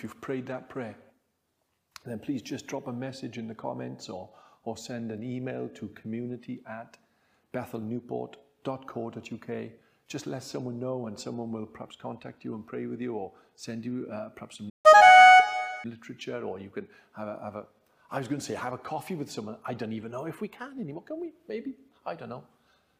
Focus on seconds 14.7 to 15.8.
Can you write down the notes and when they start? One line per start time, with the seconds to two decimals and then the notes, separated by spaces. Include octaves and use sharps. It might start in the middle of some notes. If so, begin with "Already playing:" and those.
14.86 D#5
14.94 G#5
15.02 F#5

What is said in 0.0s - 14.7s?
you've prayed that prayer, then please just drop a message in the comments or, or send an email to community at bethelnewport.co.uk. Just let someone know, and someone will perhaps contact you and pray with you, or send you uh, perhaps some